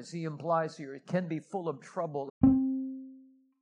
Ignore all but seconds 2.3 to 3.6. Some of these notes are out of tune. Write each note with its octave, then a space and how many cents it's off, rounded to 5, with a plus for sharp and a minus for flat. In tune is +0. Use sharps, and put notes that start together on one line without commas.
C4 +15